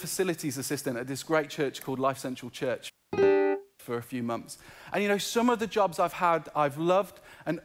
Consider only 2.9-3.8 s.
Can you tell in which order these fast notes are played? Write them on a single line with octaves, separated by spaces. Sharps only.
G#4 G4 D4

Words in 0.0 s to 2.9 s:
facilities assistant at this great church called Life Central Church